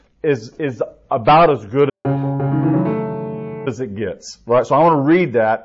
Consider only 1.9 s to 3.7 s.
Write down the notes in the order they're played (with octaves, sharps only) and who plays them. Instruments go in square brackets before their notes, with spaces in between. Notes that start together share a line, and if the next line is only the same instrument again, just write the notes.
[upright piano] C#3
C#3
C#3
D#3
E3
F#3
A3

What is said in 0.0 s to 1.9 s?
is, is about as good